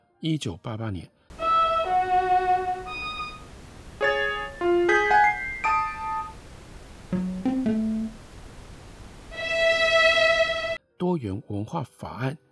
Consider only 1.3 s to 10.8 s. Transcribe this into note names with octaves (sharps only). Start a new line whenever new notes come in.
E5
F#4
D#6
G#4 C#5 A6
F4
G#4 G6 B6
F#5 G#5
C7
A5 D#6 D7
F#3
C4
A3
E5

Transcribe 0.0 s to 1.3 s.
一九八八年，